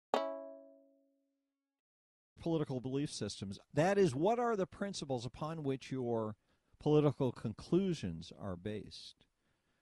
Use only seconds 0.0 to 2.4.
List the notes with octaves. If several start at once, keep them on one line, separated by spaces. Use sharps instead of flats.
C#4 E4